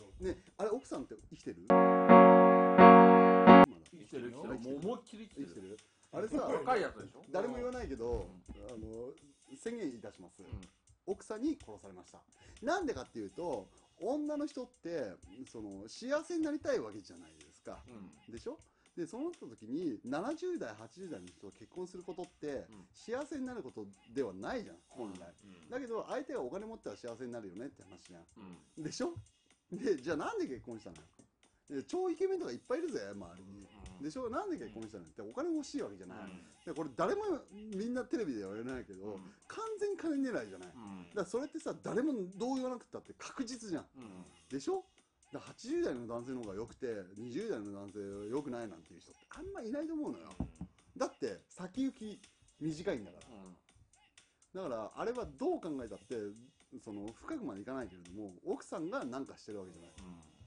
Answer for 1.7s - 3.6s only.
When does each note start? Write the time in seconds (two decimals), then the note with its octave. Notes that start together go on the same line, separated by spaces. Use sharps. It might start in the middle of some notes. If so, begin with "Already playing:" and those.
Already playing: F#3 A#3 C#4
2.09 F#3 A#3 C#4
2.78 F#3 A#3 C#4
3.47 F#3 A#3 C#4